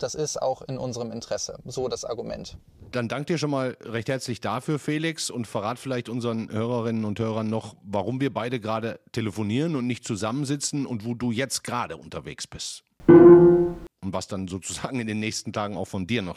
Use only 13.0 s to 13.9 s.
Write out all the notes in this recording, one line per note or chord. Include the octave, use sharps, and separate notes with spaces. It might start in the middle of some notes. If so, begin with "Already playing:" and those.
E3
F3
F3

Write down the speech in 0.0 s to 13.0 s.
das ist auch in unserem Interesse. So das Argument. Dann danke dir schon mal recht herzlich dafür, Felix, und verrat vielleicht unseren Hörerinnen und Hörern noch, warum wir beide gerade telefonieren und nicht zusammensitzen und wo du jetzt gerade unterwegs bist